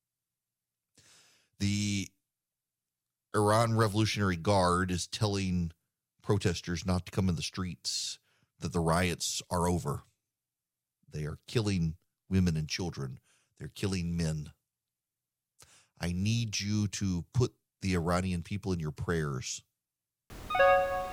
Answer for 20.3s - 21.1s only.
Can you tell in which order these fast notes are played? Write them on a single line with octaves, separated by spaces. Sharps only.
D#6 F#5 C#5